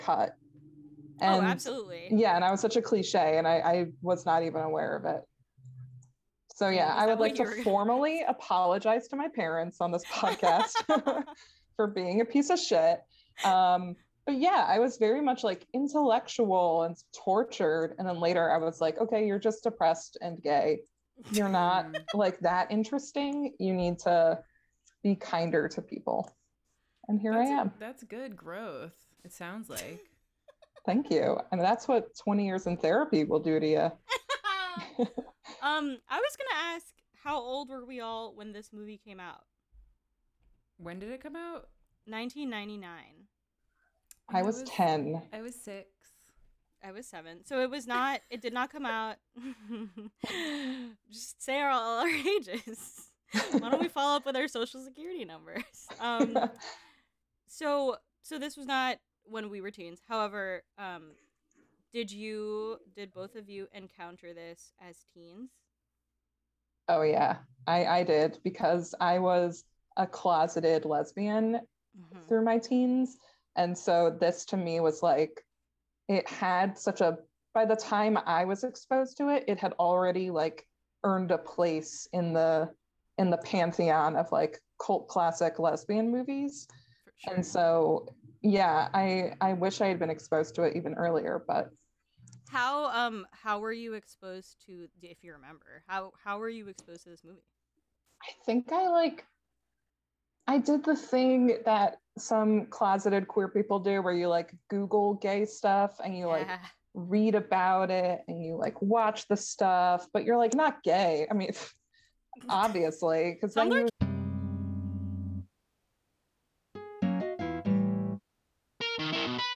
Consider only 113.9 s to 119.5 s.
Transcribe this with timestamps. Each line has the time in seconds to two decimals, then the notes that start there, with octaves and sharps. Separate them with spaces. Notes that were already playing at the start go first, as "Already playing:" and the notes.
114.00 F#2 C3 G3 G#3
116.75 G#4
117.02 F#3 A#3 C#4
117.20 F#4 D#5 F5
117.39 E2 E4 F4 F5
117.65 A2 E3 G3
118.81 A#4
118.99 D#3
119.12 E4 A#4
119.27 B2
119.38 B4